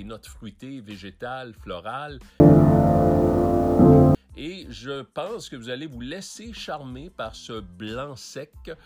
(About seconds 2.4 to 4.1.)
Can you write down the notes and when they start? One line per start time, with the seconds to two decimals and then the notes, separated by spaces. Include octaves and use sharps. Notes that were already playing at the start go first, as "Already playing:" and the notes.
Already playing: G1 F2 E3 A3 D4
3.78 G1 F2 D3 A3 C4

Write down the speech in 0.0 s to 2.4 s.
notes fruitées, végétales, florales.